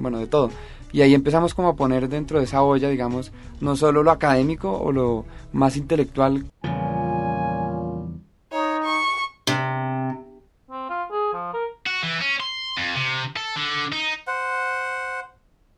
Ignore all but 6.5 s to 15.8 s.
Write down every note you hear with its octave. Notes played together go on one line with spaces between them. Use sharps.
E2 A#2 C#3 F3 G3 C#4 F4 G#5
D#4 C#5
C#6
C3
C4
F4
G#4
F3
A#4
F#4
E3
C#4
C6
F2
C3
A4
D3
D#4
C5 F#5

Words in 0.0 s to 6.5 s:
bueno, de todo. Y ahí empezamos como a poner dentro de esa olla, digamos, no solo lo académico o lo más intelectual